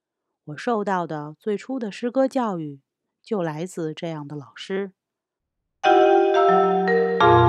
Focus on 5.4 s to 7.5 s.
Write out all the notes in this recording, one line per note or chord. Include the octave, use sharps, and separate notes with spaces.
E4 F4 G4 D#5 F#5 G5
G4 F5 A#5 E6
F#3
A#4
F2 A#2 F4 G#4 F5 C6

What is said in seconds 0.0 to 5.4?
我受到的最初的诗歌教育，就来自这样的老师。